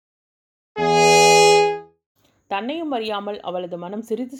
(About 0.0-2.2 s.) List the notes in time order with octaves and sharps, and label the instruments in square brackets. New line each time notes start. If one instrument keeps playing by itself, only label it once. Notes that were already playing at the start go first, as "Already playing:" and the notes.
[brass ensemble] E2 G#4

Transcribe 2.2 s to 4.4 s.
தன்னையும் அறியாமல் அவளது மனம் சிறிது